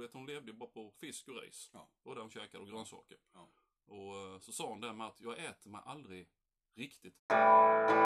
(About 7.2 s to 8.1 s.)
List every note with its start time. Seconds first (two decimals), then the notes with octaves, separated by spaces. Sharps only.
7.30 A2 E3 G3
7.88 A2 E3 G3